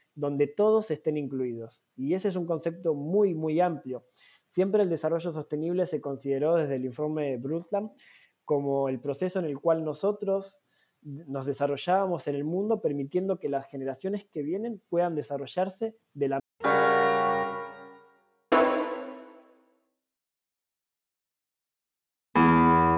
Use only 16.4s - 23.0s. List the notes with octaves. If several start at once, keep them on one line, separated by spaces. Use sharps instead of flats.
C#3 G3 F#4 A#4
C4 D#4 E4 A4 B4 C#5
E2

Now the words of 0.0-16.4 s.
donde todos estén incluidos. Y ese es un concepto muy, muy amplio. Siempre el desarrollo sostenible se consideró desde el informe Brundtland como el proceso en el cual nosotros nos desarrollábamos en el mundo permitiendo que las generaciones que vienen puedan desarrollarse de la